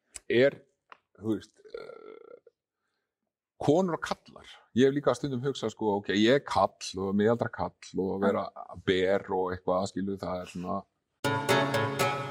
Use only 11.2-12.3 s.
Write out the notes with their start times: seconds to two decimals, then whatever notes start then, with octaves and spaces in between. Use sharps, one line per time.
11.24 A2 C#3
11.49 C#3 F#3 A3 C#4
11.74 A2
11.99 F#3 A3 C#4